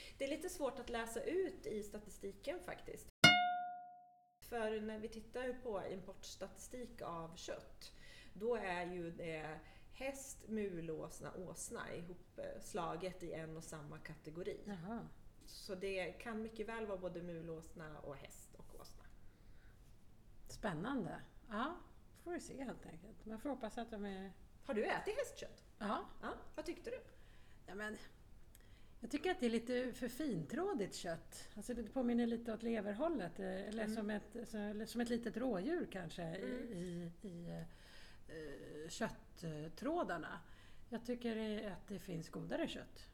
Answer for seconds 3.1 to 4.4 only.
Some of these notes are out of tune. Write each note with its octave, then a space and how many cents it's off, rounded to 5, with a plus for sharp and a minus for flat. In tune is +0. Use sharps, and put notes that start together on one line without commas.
F5 +45